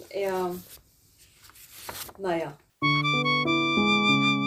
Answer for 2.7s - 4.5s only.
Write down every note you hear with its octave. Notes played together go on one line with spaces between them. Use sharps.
D3 C#6
D6
B3
C#6
E4 D6
G#3
C#3